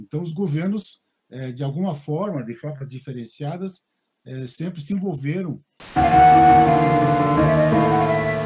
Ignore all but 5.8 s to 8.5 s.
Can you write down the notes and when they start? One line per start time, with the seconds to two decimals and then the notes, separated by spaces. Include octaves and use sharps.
5.96 D#2 D#3 F#5
6.03 F5
6.11 D#2 D#3 F#5
6.32 E2 E3
6.48 D#2 D#3
6.66 D3 F5
6.85 D3
7.02 D3
7.20 D3
7.37 D#2 D#3 D#5
7.47 E5
7.56 D#5
7.72 A2 A3 F5
7.91 F#5
8.00 F5
8.08 E5